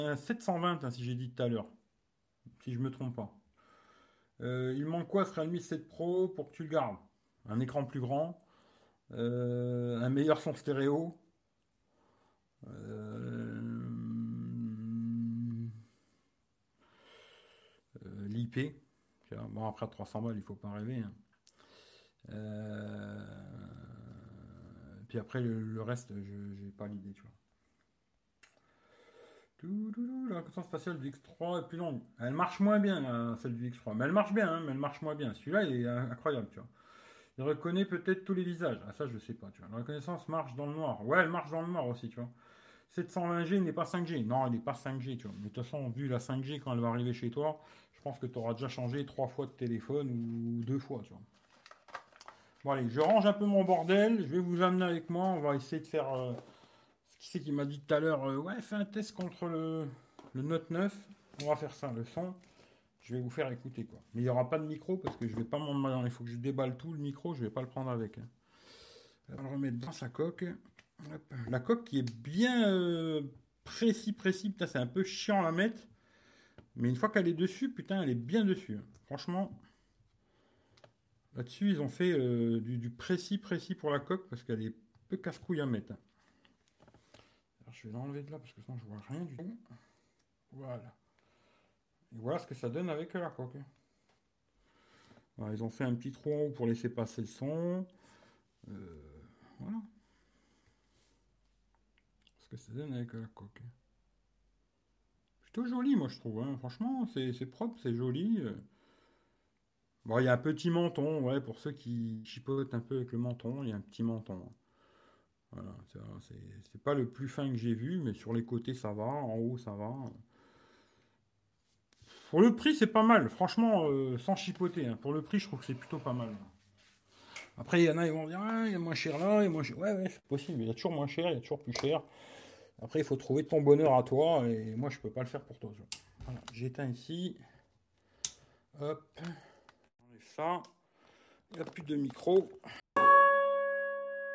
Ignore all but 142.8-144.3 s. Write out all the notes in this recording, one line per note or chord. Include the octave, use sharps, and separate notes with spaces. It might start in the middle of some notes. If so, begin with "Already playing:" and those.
C#5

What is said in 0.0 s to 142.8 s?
un 720, hein, si j'ai dit tout à l'heure. Si je me trompe pas. Euh, il manque quoi ce Realme 7 Pro pour que tu le gardes? Un écran plus grand, euh, un meilleur son stéréo, euh, l'IP. Bon, après 300 balles, il faut pas rêver. Hein. Puis après, le, reste, je n'ai pas l'idée, tu vois. La reconnaissance faciale du X3 est plus longue. Elle marche moins bien, celle du X3. Mais elle marche bien, hein, mais elle marche moins bien. Celui-là, il est incroyable, tu vois. Il reconnaît peut-être tous les visages. Ah, ça, je sais pas, tu vois. La reconnaissance marche dans le noir. Ouais, elle marche dans le noir aussi, tu vois. 720G n'est pas 5G. Non, elle n'est pas 5G, tu vois. Mais de toute façon, vu la 5G quand elle va arriver chez toi, je pense que tu auras déjà changé trois fois de téléphone ou deux fois, tu vois. Bon allez, je range un peu mon bordel, je vais vous amener avec moi, on va essayer de faire... Euh, ce qui c'est qui m'a dit tout à l'heure, euh, ouais, fais un test contre le, Note 9, on va faire ça, le son, je vais vous faire écouter quoi. Mais il n'y aura pas de micro parce que je vais pas m'en... Il faut que je déballe tout le micro, je vais pas le prendre avec. Hein. On va le remettre dans sa coque. La coque qui est bien euh, précis, précis, putain c'est un peu chiant à mettre. Mais une fois qu'elle est dessus, putain, elle est bien dessus. Hein. Franchement, Là-dessus, ils ont fait euh, du, précis, précis pour la coque parce qu'elle est peu casse-couille à mettre. Alors, je vais l'enlever de là parce que sinon je vois rien du tout. Voilà. Et voilà ce que ça donne avec la coque. ils ont fait un petit trou en haut pour laisser passer le son. Euh, voilà. Ce que ça donne avec la coque. Plutôt joli, moi je trouve. Hein. Franchement, c'est propre, c'est joli. Bon, il y a un petit menton, ouais, pour ceux qui chipotent un peu avec le menton, il y a un petit menton. Voilà, c'est pas le plus fin que j'ai vu, mais sur les côtés ça va, en haut ça va. Pour le prix, c'est pas mal, franchement, euh, sans chipoter. Hein. Pour le prix, je trouve que c'est plutôt pas mal. Après, il y en a, ils vont dire, ah, il y a moins cher là, il y a moins cher. Ouais, ouais, c'est possible, il y a toujours moins cher, il y a toujours plus cher. Après, il faut trouver ton bonheur à toi, et moi, je peux pas le faire pour toi. Voilà, j'éteins ici. Hop ça. Il n'y a plus de micro.